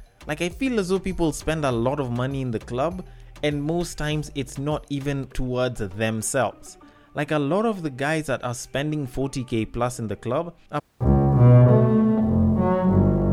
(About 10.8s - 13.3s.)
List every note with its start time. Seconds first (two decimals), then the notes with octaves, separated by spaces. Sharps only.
11.00 C#2
11.37 B2
11.70 A3
12.23 F1
12.59 F#3
12.90 G1